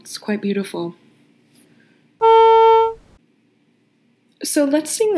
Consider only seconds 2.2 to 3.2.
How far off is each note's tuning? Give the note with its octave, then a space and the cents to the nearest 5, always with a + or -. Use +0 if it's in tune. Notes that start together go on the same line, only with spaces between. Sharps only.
A4 +40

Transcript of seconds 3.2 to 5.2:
So let's sing.